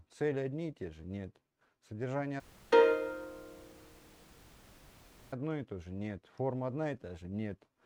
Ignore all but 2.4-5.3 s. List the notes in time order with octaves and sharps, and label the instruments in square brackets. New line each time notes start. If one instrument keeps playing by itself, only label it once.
[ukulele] D#4 F4 A#4 C5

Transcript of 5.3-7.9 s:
одно и то же? Нет. Форма одна и та же? Нет.